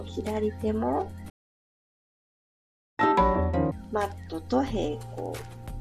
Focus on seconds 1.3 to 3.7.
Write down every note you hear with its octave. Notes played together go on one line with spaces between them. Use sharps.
D#4 F4 G4 A5 E6 A#6
A#1 F#3 D4 B5
E2
D#3 F3 C#4